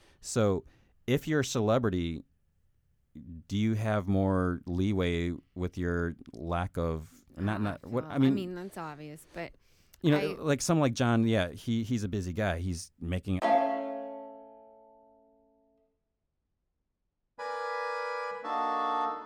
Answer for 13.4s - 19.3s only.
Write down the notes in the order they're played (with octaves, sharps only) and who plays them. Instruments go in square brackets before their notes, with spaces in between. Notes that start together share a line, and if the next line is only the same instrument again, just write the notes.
[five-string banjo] A3 C#4 F5
[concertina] A#4 B4 D5 G#5 B5
A#3 D4 D#4 F#4 A4 A5